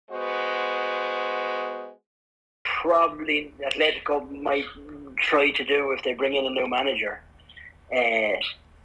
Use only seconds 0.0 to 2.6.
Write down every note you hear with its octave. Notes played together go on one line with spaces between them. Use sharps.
G#3 B3 F#4 C5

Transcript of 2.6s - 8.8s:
probably Atletico might try to do if they bring in a new manager. Uh,